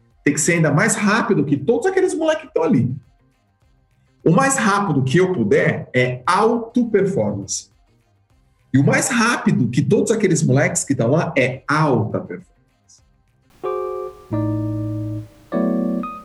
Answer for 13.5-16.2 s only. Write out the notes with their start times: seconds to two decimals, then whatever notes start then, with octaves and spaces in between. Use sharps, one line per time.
13.64 F#4 G#4 C5 D6
14.30 A1 A2 D#4 D5
15.52 F#3 A3 B3 E4 C#5 D5
16.03 D#6